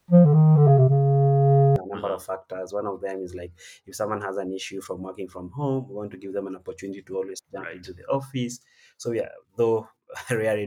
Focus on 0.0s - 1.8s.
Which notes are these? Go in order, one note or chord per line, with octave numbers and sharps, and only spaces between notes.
F3
D3
D#3
D3
C#3
C3
C#3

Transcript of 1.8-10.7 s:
a number Uh-huh. of factors. One of them is like if someone has an issue from working from home, we want to give them an opportunity to always jump Right. into the office. So yeah, though rarely